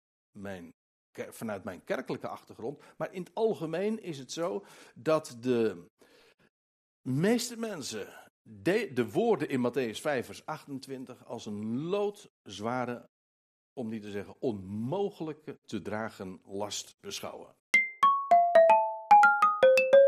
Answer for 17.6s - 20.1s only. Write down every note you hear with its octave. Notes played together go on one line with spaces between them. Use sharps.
C7
C#6
F5
E5
A5
G#5
F6
D#6
C5
E7
C#5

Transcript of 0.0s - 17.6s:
mijn, vanuit mijn kerkelijke achtergrond, maar in het algemeen is het zo dat de meeste mensen de, de woorden in Matthäus 5, vers 28 als een loodzware om niet te zeggen onmogelijke te dragen last beschouwen.